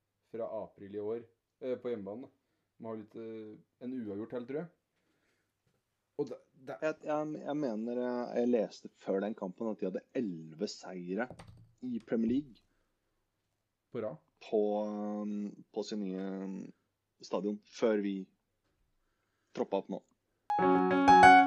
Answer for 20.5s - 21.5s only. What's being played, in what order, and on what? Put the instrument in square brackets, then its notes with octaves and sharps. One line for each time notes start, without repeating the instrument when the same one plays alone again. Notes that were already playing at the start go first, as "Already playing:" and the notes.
Already playing: [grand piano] G#5
F#3 C#4
F#3
C#4
F#3 G#5
C#4 F#5